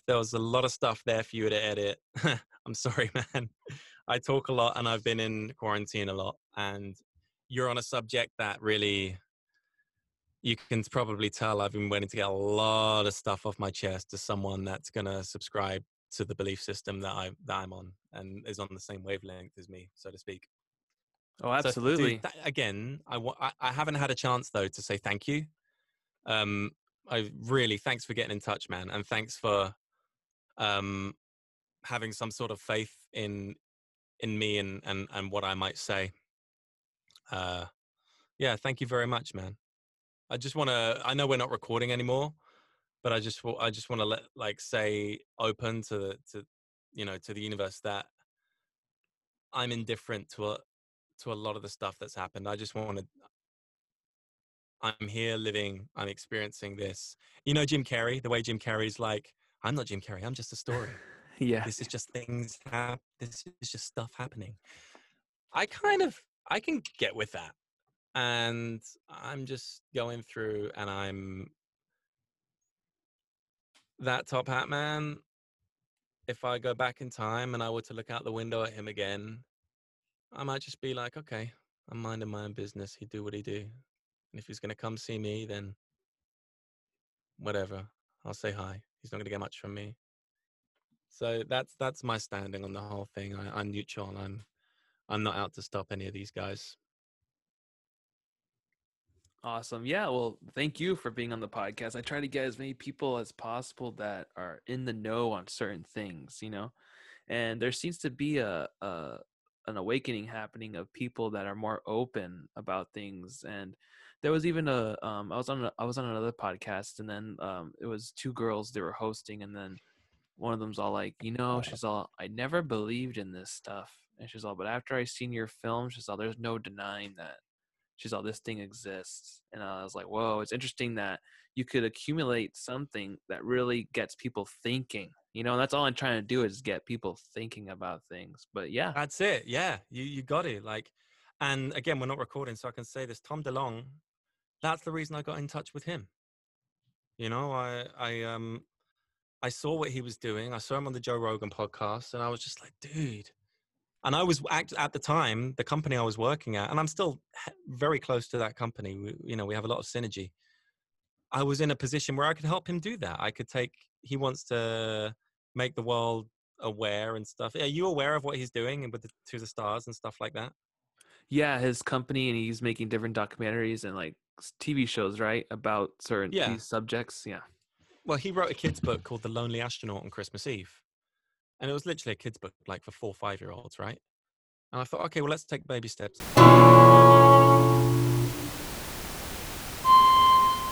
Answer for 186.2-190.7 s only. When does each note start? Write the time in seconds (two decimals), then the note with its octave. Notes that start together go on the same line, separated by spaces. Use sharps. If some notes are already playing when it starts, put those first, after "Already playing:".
186.37 B2 D3 E3 C#4 D4 F4
189.86 C6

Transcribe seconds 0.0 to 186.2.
There was a lot of stuff there for you to edit. I'm sorry, man. I talk a lot and I've been in quarantine a lot, and you're on a subject that really you can probably tell I've been waiting to get a lot of stuff off my chest to someone that's going to subscribe to the belief system that I that I'm on and is on the same wavelength as me, so to speak. Oh, absolutely. So, dude, again, I, I haven't had a chance though to say thank you. Um, I really thanks for getting in touch, man, and thanks for um having some sort of faith in in me and and and what I might say. Uh, yeah, thank you very much, man. I just want to. I know we're not recording anymore, but I just I just want to let like say open to to you know to the universe that I'm indifferent to a to a lot of the stuff that's happened. I just want to. I'm here living. I'm experiencing this. You know, Jim Carrey. The way Jim Carrey's like, I'm not Jim Carrey. I'm just a story. yeah. This is just things. Hap- this is just stuff happening. I kind of I can get with that and I'm just going through and I'm that top hat man. If I go back in time and I were to look out the window at him again, I might just be like, okay, I'm minding my own business. He'd do what he do. And if he's going to come see me, then whatever. I'll say hi. He's not going to get much from me. So that's that's my standing on the whole thing. I, I'm neutral. I'm I'm not out to stop any of these guys. Awesome. Yeah. Well, thank you for being on the podcast. I try to get as many people as possible that are in the know on certain things, you know, and there seems to be a, a an awakening happening of people that are more open about things. And there was even a um, I was on a, I was on another podcast, and then um, it was two girls they were hosting, and then one of them's all like, you know, she's all, I never believed in this stuff, and she's all, but after I seen your film, she's all, there's no denying that she's all this thing exists. And i was like whoa it's interesting that you could accumulate something that really gets people thinking. You know that's all i'm trying to do is get people thinking about things but yeah. That's it yeah you you got it like and again we're not recording so i can say this tom DeLonge that's the reason i got in touch with him. You know i i um i saw what he was doing i saw him on the joe rogan podcast and i was just like dude and I was act at the time the company I was working at, and I'm still very close to that company. We, you know, we have a lot of synergy. I was in a position where I could help him do that. I could take. He wants to make the world aware and stuff. Are you aware of what he's doing with the to the stars and stuff like that? Yeah, his company, and he's making different documentaries and like TV shows, right, about certain yeah. subjects. Yeah. Well, he wrote a kids book called The Lonely Astronaut on Christmas Eve and it was literally a kid's book, like for four, five year olds, right? And I thought, okay, well, let's take baby steps.